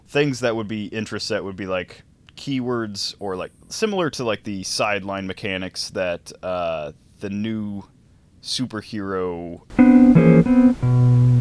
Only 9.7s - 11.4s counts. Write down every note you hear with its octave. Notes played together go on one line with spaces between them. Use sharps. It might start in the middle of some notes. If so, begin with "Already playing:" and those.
B3 C4 D4
E3 F3 A#3 C#4 G#4 C5
B3 C4
B2